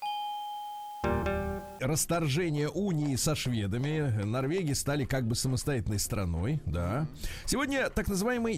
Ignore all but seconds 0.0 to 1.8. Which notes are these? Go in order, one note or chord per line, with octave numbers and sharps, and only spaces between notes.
G#5 G7
D1 E2 A#2 G3
G3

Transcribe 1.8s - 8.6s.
расторжения унии со шведами. Норвегии стали как бы самостоятельной страной, да. Сегодня так называемый